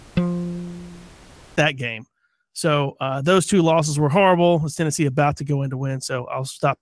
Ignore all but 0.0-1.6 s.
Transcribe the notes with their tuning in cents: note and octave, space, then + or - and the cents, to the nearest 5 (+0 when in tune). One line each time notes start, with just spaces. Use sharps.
F3 +0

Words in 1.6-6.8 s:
that game. So uh, those two losses were horrible. Was Tennessee about to go into win? So I'll stop